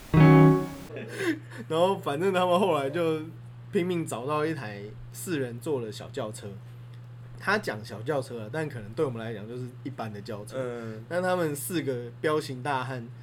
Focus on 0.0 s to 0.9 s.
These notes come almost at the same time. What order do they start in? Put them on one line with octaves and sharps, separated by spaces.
D#3 F#3 C#4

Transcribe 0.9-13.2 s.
然后反正他们后来就拼命找到一台四人座的小轿车。他讲小轿车啊，但可能对我们来讲就是一般的轿车。嗯，但他们四个彪形大汉，